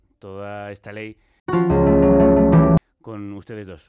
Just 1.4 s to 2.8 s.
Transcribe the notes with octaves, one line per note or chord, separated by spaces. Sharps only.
F3 F4 F#4
C#2
A3
F#3
A3
A3
E3 G4